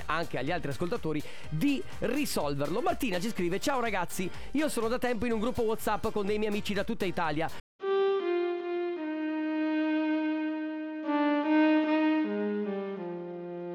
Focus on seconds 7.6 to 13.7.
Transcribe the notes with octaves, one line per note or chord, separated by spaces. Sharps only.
G4
F4
F4
D#4
D4
D#4
D#4
G#3
G3
F3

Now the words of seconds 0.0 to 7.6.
anche agli altri ascoltatori di risolverlo. Martina ci scrive: Ciao ragazzi, io sono da tempo in un gruppo WhatsApp con dei miei amici da tutta Italia.